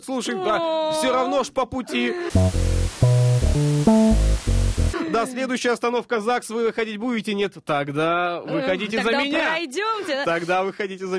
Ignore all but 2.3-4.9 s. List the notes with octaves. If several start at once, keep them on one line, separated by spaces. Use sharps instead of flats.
F#2
F1
B2
D1
D3
A3
G#1
F#1
E1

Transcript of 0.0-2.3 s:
Слушай, да, все равно ж по пути.